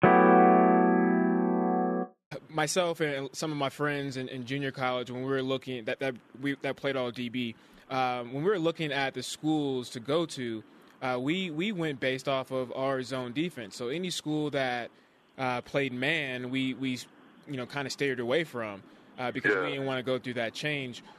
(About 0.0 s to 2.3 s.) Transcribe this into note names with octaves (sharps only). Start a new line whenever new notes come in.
F#3 A3 B3 E4 G4